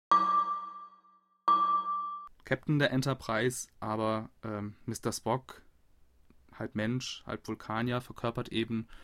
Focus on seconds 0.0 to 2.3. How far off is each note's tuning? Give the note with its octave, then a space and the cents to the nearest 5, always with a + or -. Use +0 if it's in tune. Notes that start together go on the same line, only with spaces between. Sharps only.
D6 +0
D6 -5